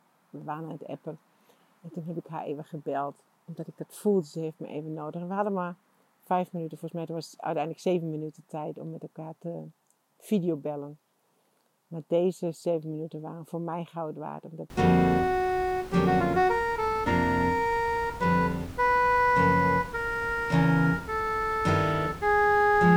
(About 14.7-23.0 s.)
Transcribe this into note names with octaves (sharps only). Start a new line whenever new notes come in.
F2 D3 G3 A#3 D#4 F#4
F2 D3 F#3 A#3 C#4 G4
F#4
F4
F#4
A#4
A4
F2 C3 F3 A#3 D4 A#4
F2 D3 G3 B4
B4
F#2 C#3 F3 A#3
A#4
E2 C#3 E3
A4
G2 D#3 G3 B3 E4
G#4
F3 G#3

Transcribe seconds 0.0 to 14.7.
we waren aan het appen. En toen heb ik haar even gebeld omdat ik dat voelde, ze heeft me even nodig. En we hadden maar vijf minuten, volgens mij was uiteindelijk zeven minuten tijd om met elkaar te videobellen. Maar deze zeven minuten waren voor mij goud waard, omdat